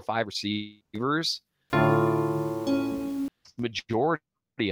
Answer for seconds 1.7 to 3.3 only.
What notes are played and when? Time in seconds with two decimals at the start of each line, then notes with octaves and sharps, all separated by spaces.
1.73 A2 D3 F4
2.67 C#4